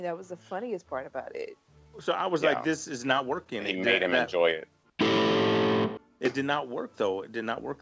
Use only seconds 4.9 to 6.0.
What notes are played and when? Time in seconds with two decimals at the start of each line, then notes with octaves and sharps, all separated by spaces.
5.01 A3 E4 G4 A4